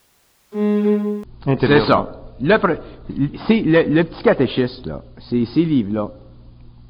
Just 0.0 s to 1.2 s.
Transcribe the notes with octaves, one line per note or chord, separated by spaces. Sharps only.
G#3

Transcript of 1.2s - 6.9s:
C'est ça. Le, petit catéchisme, là, ces livres-là,